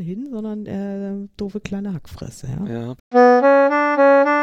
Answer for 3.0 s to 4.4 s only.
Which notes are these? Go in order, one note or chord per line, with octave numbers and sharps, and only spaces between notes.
B3
C#4
D4
C#4
D4